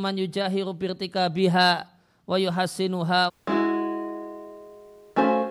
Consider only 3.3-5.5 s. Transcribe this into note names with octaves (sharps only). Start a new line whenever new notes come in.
G#3 E4 F#4
A3 C#4 F#4 C5 F5